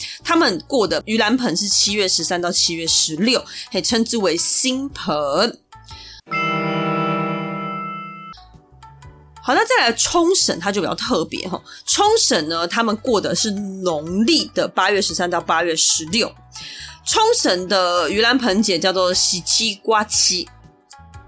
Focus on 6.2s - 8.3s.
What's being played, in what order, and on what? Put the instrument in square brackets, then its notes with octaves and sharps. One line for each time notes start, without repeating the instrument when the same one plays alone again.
[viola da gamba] D#3 E3 G3 [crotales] E6 C7 E7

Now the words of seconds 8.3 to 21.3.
好，那再来冲绳，它就比较特别哈。冲绳呢，他们过的是农历的八月十三到八月十六。冲绳的盂兰盆节叫做喜七瓜七。